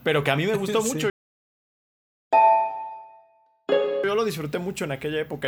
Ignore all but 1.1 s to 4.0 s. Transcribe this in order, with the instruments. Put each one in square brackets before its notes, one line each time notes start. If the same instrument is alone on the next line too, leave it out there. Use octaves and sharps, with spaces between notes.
[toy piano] E5 A5 [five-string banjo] G5
[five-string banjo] G#4 C#5